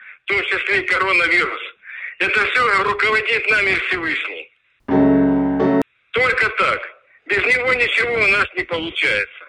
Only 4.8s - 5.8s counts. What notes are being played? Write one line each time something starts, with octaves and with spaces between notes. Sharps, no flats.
C#2 C#3 F#3 A3
C#3 F#3 A3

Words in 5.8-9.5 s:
Только так. Без него ничего у нас не получается.